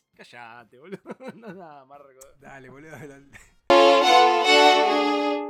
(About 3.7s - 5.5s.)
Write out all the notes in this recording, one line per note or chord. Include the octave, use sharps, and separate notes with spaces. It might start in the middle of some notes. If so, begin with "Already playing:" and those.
Already playing: C#4 F4 A4
B3 F4 A4 F#5
A3 D4 F#4 A4 F#5
D4 G#4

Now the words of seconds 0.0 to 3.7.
Cállate, boludo. No es nada más reco- Dale, boludo. la-